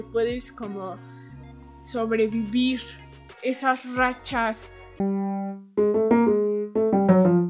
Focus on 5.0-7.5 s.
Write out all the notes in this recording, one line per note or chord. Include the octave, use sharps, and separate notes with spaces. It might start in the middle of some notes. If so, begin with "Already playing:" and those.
Already playing: G3
G#3
A3
A#3
G#3
A3
G3
F#3
F3